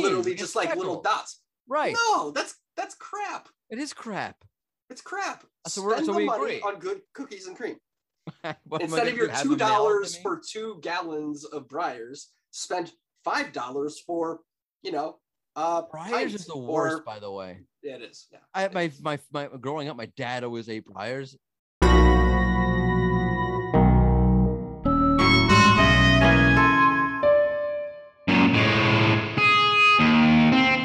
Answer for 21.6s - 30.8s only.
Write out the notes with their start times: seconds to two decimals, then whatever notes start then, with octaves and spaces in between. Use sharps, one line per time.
21.82 B1 A#2 F3 F#4 B5 A#6
23.74 B1 D#3
24.85 D#1 C#4 E6
25.19 A2 F#3 C#6
25.49 A1 G#2 G3 F#4 C6
25.78 B1 C#3 D#5 E5
26.21 E3 A#3 C#4 G#5
26.56 A4 C6
27.23 D5
28.28 F#2 A#2
28.54 A2 G#3
29.38 G#4
29.99 D#2
30.52 C4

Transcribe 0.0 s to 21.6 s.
literally It's just like little dots. right. No, that's that's crap. It is crap. It's crap. So we're- Spend so the we money agree. on good cookies and cream. What, am I Instead gonna of your do, have two them mailed to dollars me? for two gallons of Breyers, spend five dollars for you know uh Breyers is the or- worst, by the way. It is. Yeah. I my my my growing up, my dad always ate Breyers.